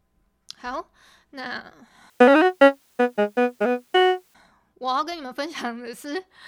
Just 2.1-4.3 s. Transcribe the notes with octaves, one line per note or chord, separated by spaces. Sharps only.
B3
C#4
D#4
F#4
C#4
B3
G#3
B3
G#3
B3
F#4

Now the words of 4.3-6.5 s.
我要跟你们分享的是，